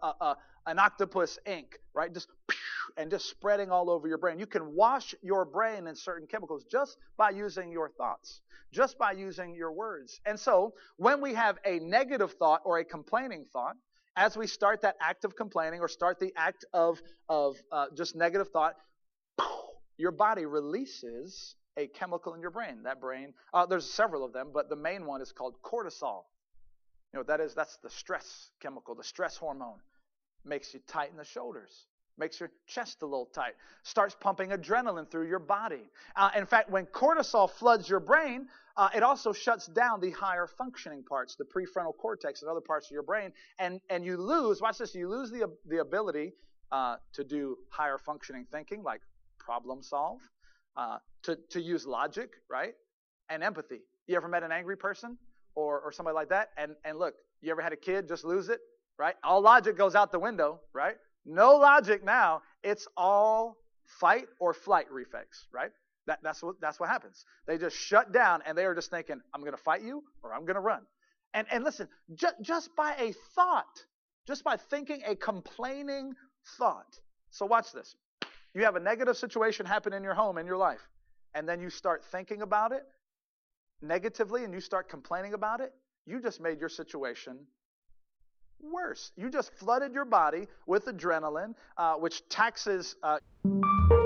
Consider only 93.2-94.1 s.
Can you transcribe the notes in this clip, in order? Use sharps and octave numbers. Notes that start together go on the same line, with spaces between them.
G3
D6
E2
A#4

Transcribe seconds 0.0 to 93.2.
a, a an octopus ink, right? Just and just spreading all over your brain. You can wash your brain in certain chemicals just by using your thoughts, just by using your words. And so, when we have a negative thought or a complaining thought, as we start that act of complaining or start the act of of uh, just negative thought, your body releases a chemical in your brain. That brain, uh, there's several of them, but the main one is called cortisol. You know, that is, that's the stress chemical, the stress hormone. Makes you tighten the shoulders, makes your chest a little tight, starts pumping adrenaline through your body. Uh, in fact, when cortisol floods your brain, uh, it also shuts down the higher functioning parts, the prefrontal cortex and other parts of your brain, and, and you lose, watch this, you lose the, the ability uh, to do higher functioning thinking, like problem solve, uh, to, to use logic, right? And empathy. You ever met an angry person or, or somebody like that? And, and look, you ever had a kid just lose it, right? All logic goes out the window, right? No logic now. It's all fight or flight reflex, right? That, that's what that's what happens. They just shut down and they are just thinking, I'm going to fight you or I'm going to run. And and listen, ju- just by a thought, just by thinking a complaining thought. So watch this. You have a negative situation happen in your home, in your life, and then you start thinking about it negatively and you start complaining about it, you just made your situation worse. You just flooded your body with adrenaline, uh, which taxes uh,